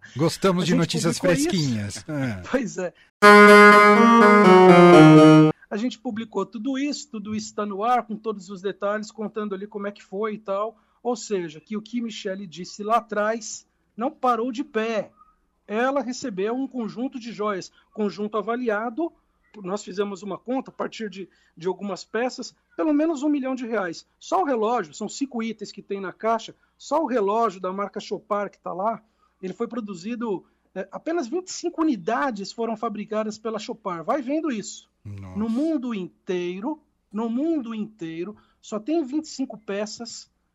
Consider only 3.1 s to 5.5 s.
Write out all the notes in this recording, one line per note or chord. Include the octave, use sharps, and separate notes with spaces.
G#3
G#3
G#3
A#3
G#3
F#3
F3
D#3
D#3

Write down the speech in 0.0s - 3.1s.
Gostamos de notícias fresquinhas. É. Pois é.